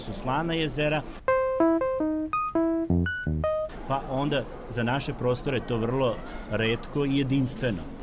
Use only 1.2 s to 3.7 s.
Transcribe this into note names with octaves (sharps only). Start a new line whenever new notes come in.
C5
E4
C5
D#4
D#6
E4
F2
F#6
D#2
D#5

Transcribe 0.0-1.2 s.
su slana jezera,